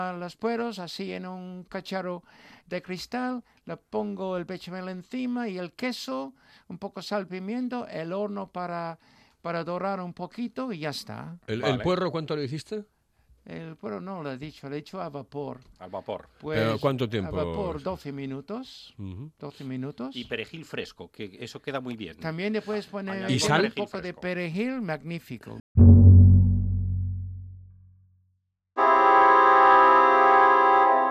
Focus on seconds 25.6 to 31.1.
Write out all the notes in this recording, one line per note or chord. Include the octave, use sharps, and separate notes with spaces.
F#1 F#2 A#3 B3
C4 E4 F4 G4 G#4 C#5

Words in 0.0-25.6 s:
los pueros así en un cacharro de cristal, le pongo el bechamel encima y el queso, un poco sal, pimiento, el horno para, para dorar un poquito y ya está. ¿El, Vale. el puerro cuánto le hiciste? El puero no lo he dicho, lo he dicho a vapor. Al vapor. Pues, ¿Pero cuánto tiempo? A vapor 12 minutos. 12 minutos. Y perejil fresco, que eso queda muy bien. También le puedes poner Añadir ¿Y sal? un poco de Perejil magnífico.